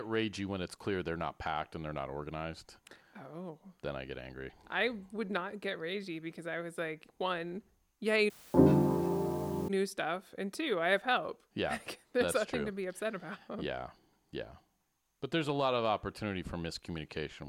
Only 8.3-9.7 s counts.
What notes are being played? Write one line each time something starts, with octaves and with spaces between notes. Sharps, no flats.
F2 D3 G3 C4 D#4